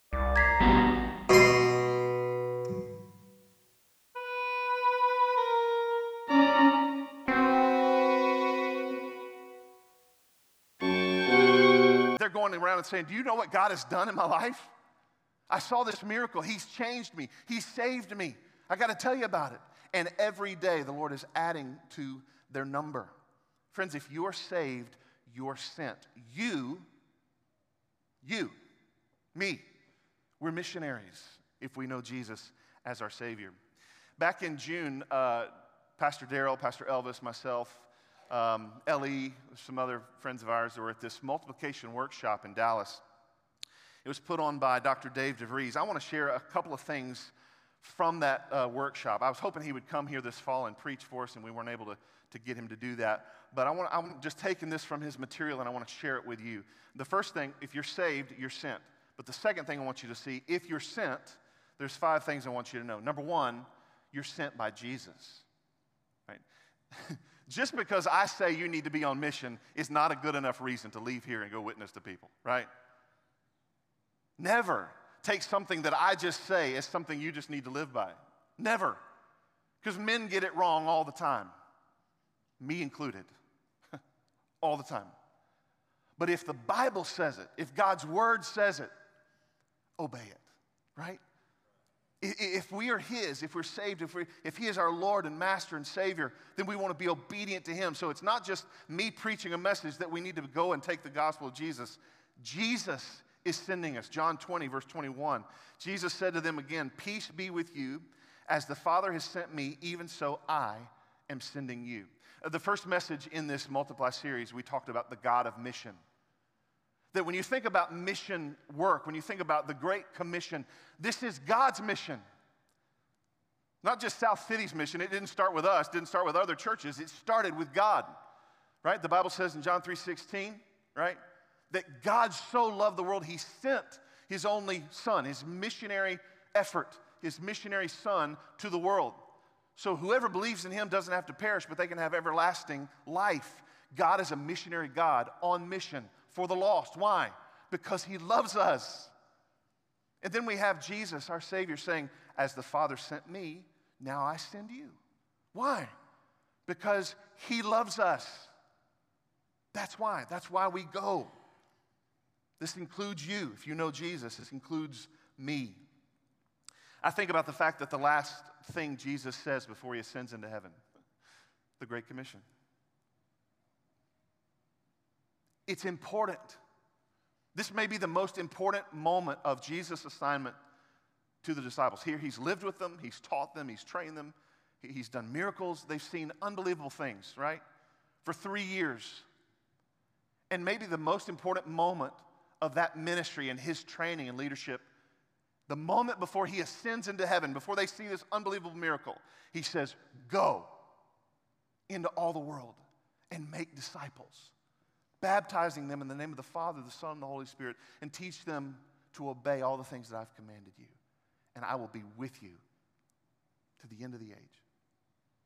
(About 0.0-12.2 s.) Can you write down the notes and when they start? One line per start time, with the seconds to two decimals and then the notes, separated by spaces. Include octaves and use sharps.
0.13 C2 D5
0.36 A#5 G#6 B6 C7
0.60 A1 G3 B3 F#4
1.29 B2 C6
4.16 B4
5.37 A#4
6.30 C#4 D5 A#5
7.28 C4 F#4 B4
10.82 F#2 G5 A5 C#6
11.27 B2 G4 C5 F#5